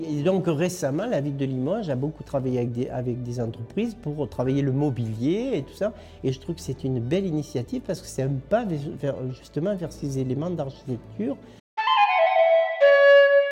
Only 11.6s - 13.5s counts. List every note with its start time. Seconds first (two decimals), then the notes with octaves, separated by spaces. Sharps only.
11.78 A5
11.87 C6
11.97 G#5
12.08 F#5
12.19 E5
12.27 F#5
12.36 E5
12.81 C#5